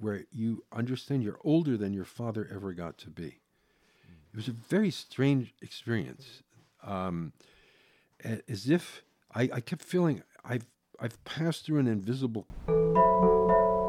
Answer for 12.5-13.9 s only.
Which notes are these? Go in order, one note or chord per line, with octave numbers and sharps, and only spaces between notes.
E3 A4
F#3 C5 E5 B5
F#3 A4
F#3 C5 E5 B5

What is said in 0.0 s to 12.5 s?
where you understand you're older than your father ever got to be. It was a very strange experience, um, as if I, I kept feeling I've I've passed through an invisible